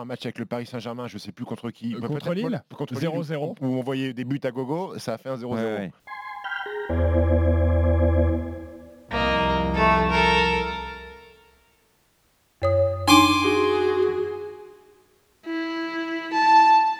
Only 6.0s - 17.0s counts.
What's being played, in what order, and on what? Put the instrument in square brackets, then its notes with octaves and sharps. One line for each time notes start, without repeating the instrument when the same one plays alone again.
[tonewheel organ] G#5 C6
G5 B5 F6 G6
G#4 A#5
E2 B3 E4 C5 D5 G#5
[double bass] C2 F2 [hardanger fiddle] A#3 D#5
[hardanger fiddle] A3 A4
A4 A#4
[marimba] F#2 C#5 D#6
[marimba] D4 D#4 [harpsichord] G#5 C6 D6
[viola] F#4 G#4
[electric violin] E4
A5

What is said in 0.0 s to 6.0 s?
un match avec le Paris Saint-Germain, je sais plus contre qui. Euh, contre Lille contre 0-0. Où on voyait des buts à gogo, ça a fait un 0-0. Ouais, ouais.